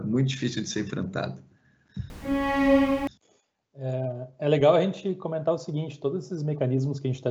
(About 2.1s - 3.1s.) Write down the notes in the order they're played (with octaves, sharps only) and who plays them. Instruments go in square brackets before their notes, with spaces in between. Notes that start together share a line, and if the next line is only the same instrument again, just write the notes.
[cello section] C#4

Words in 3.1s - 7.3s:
É, é, legal a gente comentar o seguinte: todos esses mecanismos que a gente está